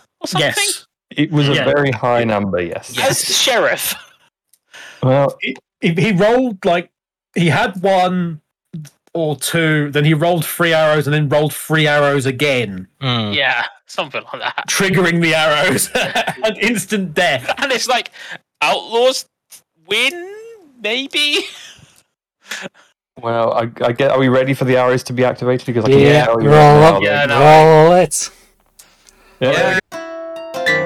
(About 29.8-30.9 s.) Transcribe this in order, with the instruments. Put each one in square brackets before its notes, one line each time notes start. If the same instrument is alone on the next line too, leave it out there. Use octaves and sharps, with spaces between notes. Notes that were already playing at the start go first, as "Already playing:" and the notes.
[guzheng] E4 F#4
A#5
C4 F4
[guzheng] F#2 D#3 D5 [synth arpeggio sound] A6 B6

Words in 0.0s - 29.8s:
or something. Yes. It was a very high number, yes. As the sheriff. Well, He, he rolled like he had one or two, then he rolled three arrows and then rolled three arrows again, Mm. Yeah, something like that. triggering the arrows and instant death. And it's like outlaws win, maybe. well, I, I get. Are we ready for the arrows to be activated? Because I can Yeah, tell you roll right up. now, Yeah, no. Roll it. Yeah, There we go.